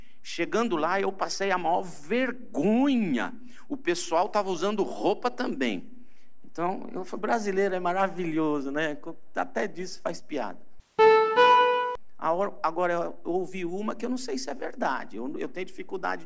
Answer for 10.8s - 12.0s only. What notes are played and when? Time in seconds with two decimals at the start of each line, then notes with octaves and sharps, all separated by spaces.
10.99 A4
11.37 B4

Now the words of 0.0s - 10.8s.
Chegando lá, eu passei a maior vergonha. O pessoal estava usando roupa também. Então, eu fui brasileiro, é maravilhoso, né? Até disso faz piada.